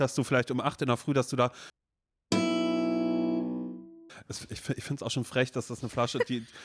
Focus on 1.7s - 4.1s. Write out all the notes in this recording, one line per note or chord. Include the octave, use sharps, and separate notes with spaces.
B1 E4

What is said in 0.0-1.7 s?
Dass du vielleicht um 8 in der Früh, dass du da,